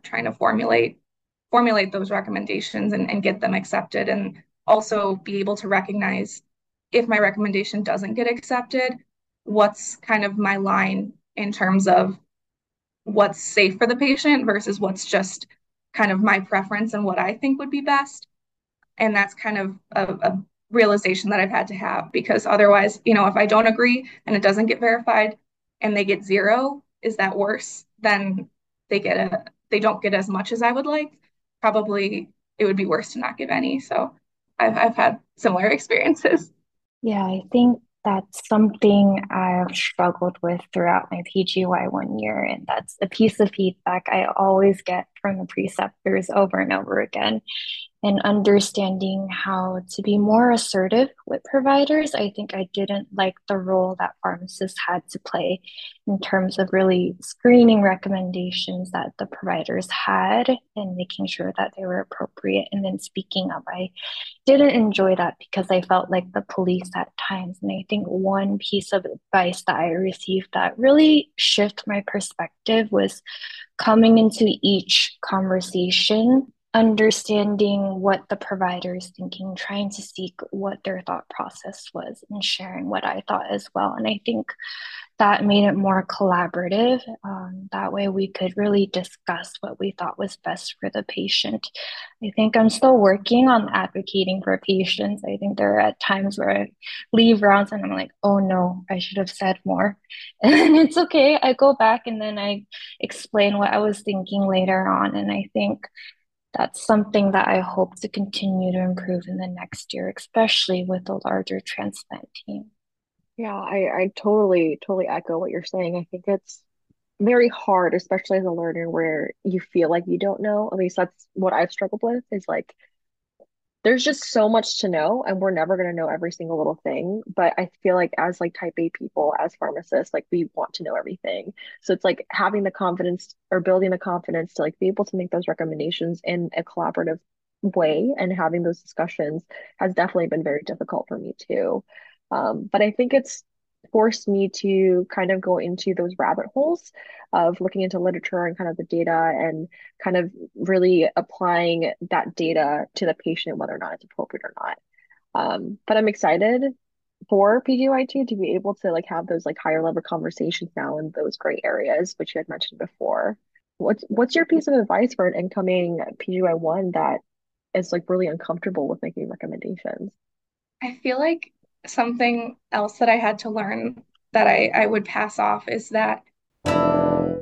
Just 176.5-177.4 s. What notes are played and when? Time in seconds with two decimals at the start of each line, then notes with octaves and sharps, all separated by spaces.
176.66 F1 E3 D4 E4